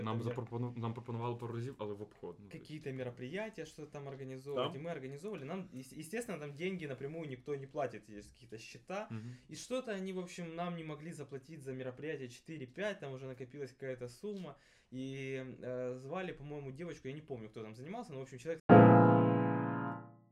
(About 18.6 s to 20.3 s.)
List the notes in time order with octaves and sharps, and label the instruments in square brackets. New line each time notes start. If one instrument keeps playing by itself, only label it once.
[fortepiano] A#2 C#3 F3 G#3 B3 E4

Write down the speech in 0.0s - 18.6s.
нам, там мер- запропону... нам пропонували пару разів, але в обход. Ну, то есть. какие-то мероприятия, что там организовывать, Там? и мы организовывали. Нам, ес- естественно, там деньги напрямую никто не платит, есть какие-то счета. Мгм. И что-то они, в общем, нам не могли заплатить за мероприятие 4-5, там уже накопилась какая-то сумма. И э, звали, по-моему, девочку, я не помню, кто там занимался, но, в общем, человек,